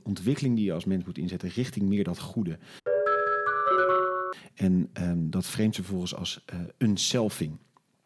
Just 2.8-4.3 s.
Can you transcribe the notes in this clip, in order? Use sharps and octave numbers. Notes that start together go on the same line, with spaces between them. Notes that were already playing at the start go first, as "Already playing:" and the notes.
G#4 B4 D5
E6 G#6
E6 G#6
D6 F#6
F#4 C#5 E6
F#6
C#6 E6